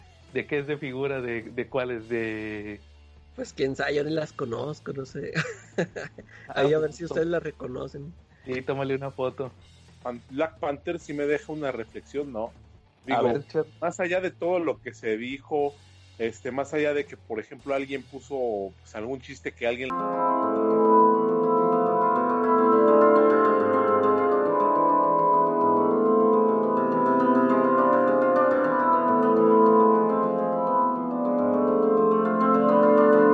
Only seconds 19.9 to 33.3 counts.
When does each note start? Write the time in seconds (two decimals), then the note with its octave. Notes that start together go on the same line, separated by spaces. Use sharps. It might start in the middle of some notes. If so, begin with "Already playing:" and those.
Already playing: F3 C4
19.99 G#3
20.13 E4
20.28 C4
20.42 A2
20.56 G#3
20.70 E3
20.85 B3
21.00 E3
21.14 A3
21.28 F3
21.43 E4
21.57 F3
21.72 B3
21.86 B2
22.01 F4
22.16 B2
22.29 A3
22.43 E4
22.58 C4
22.72 D3
22.88 G#3
23.01 F4
23.15 C4
23.30 C3
23.45 G#3
23.60 G#2
23.73 C4
23.88 G#2
24.03 G#3
24.18 F4
24.31 D4
24.45 E3
24.60 G#3
24.75 E3
24.89 D4
25.03 E3
25.19 E3
25.33 B3
25.46 G#3
25.61 G#2
25.77 A3
25.91 F4
26.05 C4
26.20 E3
26.33 G#3
26.48 C3
26.63 B3
26.77 C3
26.92 E3
27.06 C3
27.20 B3
27.35 C3
27.49 G#3
27.64 F4
27.78 D4
27.93 C3
28.08 G#3
28.22 F4
28.36 D4
28.51 B2
28.64 E3
28.79 E4
28.93 B3
29.08 A2
29.23 B3
29.36 E3
29.51 F4
29.66 E3
29.80 G#3
29.95 F3
30.09 C4
30.23 F3
30.38 G#3
30.52 E4
30.67 B3
30.82 B2
30.95 F3
31.11 D4
31.25 G#3
31.38 G#2
31.53 A3
31.67 F3
31.82 C4
31.97 F3
32.11 A3
32.25 F4
32.40 C4
32.54 D3
32.68 B3
32.83 F4
32.97 D4
33.13 F3